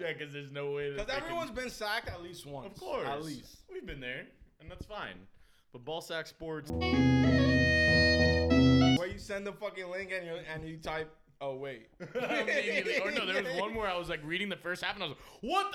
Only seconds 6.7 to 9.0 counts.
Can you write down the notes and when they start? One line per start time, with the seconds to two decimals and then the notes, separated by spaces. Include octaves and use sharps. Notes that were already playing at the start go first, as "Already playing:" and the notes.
Already playing: E2
6.81 F#4
6.92 C3 G#4
7.24 E2 E5
7.31 D#5
7.38 C#5
7.46 D#5
7.56 E2
7.88 E2
8.19 E2
8.50 C3 E5
8.81 F#5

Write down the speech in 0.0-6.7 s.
yeah, because there's no way. Because Because everyone's been sacked at least once. of course, At least. we've been there, and that's fine. But ball sack sports.